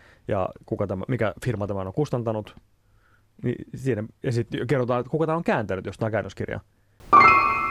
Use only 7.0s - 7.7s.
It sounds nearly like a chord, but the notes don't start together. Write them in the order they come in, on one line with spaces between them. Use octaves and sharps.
D6 C#6 C7 E6 D#7